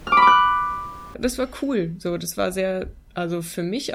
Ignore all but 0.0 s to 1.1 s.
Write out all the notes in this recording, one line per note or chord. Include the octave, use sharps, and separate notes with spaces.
F6
D6
B5
D6
F#6